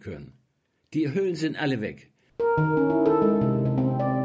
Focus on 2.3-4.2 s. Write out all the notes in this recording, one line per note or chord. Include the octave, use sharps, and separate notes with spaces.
A#4
D#3
C#4
E4
A4
G#3
C3
C3
C4
D5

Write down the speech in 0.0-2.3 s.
können. Die Hüllen sind alle weg.